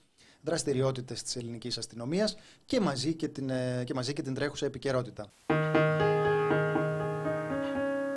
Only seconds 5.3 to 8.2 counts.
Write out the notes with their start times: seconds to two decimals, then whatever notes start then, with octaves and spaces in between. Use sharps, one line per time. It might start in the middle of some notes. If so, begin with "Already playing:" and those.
5.50 D#3
5.75 D#3
6.00 G#4
6.25 G#4
6.50 D#3
6.75 D#3
7.00 G#4
7.25 D#4
7.50 C#4
7.75 C#4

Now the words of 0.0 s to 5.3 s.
ε, δραστηριότητες της ελληνικής αστυνομίας και μαζί και την, ε, και μαζί και την τρέχουσα επικαιρότητα.